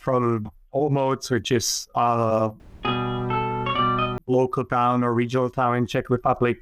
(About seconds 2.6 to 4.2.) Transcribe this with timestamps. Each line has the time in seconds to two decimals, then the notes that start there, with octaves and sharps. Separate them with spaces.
2.85 B2 G3 G#4
3.30 A4
3.66 C#5
3.75 B2 G3 D5
3.99 D#5